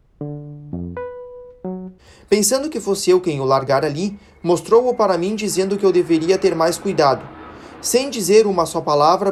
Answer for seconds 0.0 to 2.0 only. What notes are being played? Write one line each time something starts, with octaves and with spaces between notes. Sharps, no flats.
D3
F2
B4
F#3